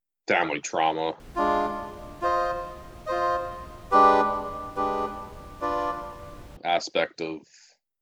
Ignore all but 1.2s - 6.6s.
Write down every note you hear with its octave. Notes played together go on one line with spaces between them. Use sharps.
G#3 D4 F4
F4 C5 D#5
F4 C5 D#5
G#3 D4 G4 B4
G#3 D4 G4 B4
D4 F4 B4 D5